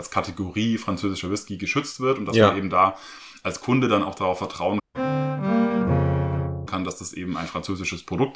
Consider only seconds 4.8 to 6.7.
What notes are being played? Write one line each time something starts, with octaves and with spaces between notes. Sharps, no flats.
D3 C4
G3 A#3
F2 C#3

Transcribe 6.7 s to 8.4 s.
kann, dass das eben ein französisches Produkt